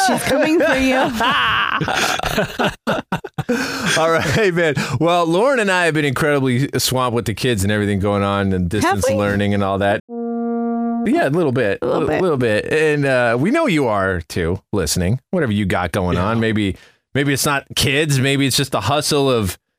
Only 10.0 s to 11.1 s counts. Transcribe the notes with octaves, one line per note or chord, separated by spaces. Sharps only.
A#3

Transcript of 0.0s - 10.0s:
She's coming for you. All right, man. Well, Lauren and I have been incredibly swamped with the kids and everything going on and distance learning and all that.